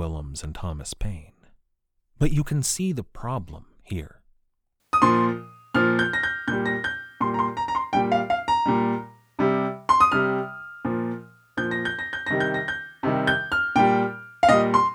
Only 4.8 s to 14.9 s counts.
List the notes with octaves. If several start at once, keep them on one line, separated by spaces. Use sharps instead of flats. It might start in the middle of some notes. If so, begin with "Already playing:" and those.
D#6
A#2 F3 C6
A#2 F3 F6
G6
A#6
G6
A#2 G3 G6
A#6
G6
A#2 G3 C6
A#5
C6
A#5
A#5
C6
A#2 G3 G5
F5
F5
A#5
A#2 G3
C3 G3
C6
D#6
C3 G3 F6
A#2 F3
A#2 F3 G6
A#6
G6
A#6
G6
C3 D#3 G3 A#6
G6
A#6
G6
C3 D#3 G3
G6
F6
A#2 G3 G5
F5
A#2 G3 D#5
C6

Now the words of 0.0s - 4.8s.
Willems and Thomas Paine. But you can see the problem here.